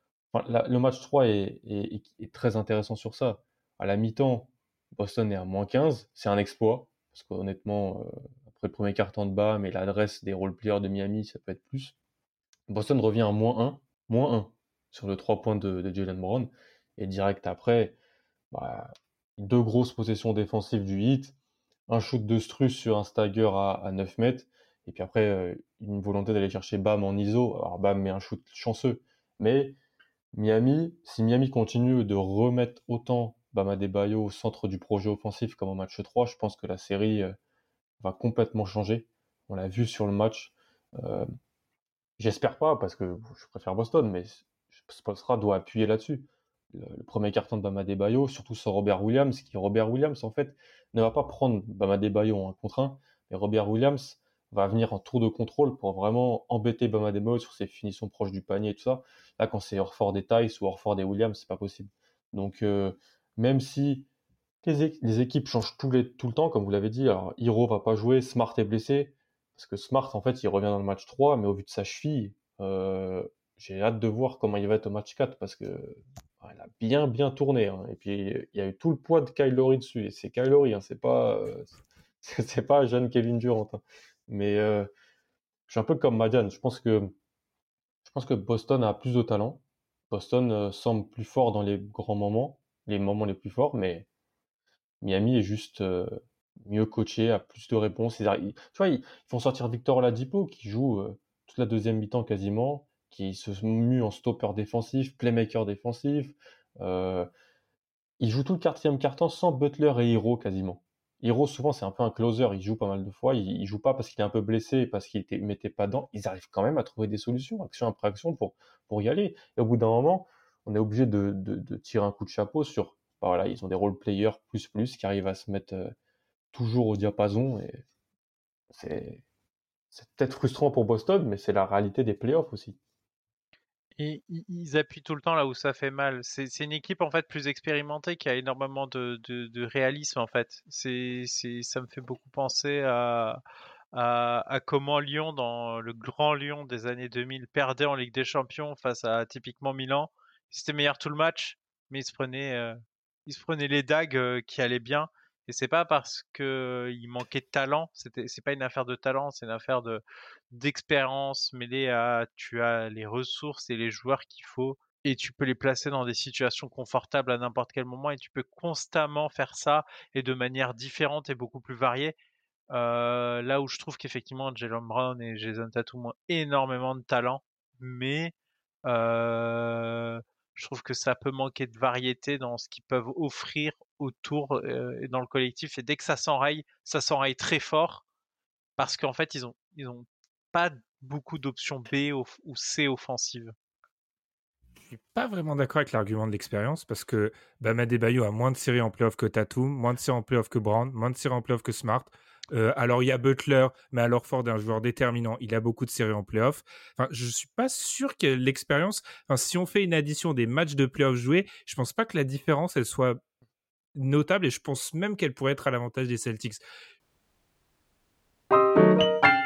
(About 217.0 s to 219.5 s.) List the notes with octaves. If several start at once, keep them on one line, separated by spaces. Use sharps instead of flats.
G4 D#5 C6 D#6 E6
D#3 F#3 A3 D#4 D#5
A#4 D#5 F#7
G5 F6 A6 C7 E7